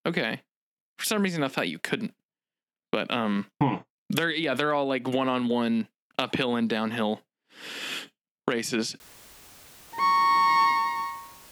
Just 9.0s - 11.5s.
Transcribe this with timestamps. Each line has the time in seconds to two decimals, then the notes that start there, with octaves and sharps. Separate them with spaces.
9.95 A#5 C#6